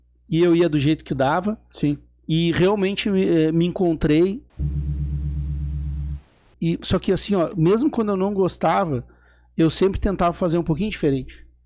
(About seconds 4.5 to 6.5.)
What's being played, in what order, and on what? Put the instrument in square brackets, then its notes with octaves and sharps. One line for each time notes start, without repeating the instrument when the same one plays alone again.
[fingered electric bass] C#2 D3 D#3 F#3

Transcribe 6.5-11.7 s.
E, só que assim, ó, mesmo quando eu não gostava, eu sempre tentava fazer um pouquinho diferente.